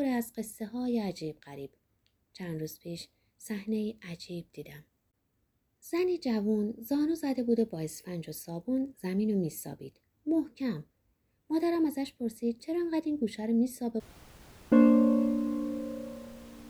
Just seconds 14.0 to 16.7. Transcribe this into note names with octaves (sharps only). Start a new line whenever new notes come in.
A#3 D4 C5 C#5